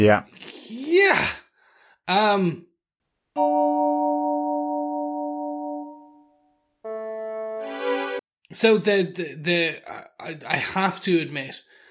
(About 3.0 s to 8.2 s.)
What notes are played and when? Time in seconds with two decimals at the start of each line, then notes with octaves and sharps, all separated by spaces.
3.36 D4 D5 F#5 A#5
6.85 A3
7.56 C#4 G4 B4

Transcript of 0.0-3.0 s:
Yeah. Yeah. Um.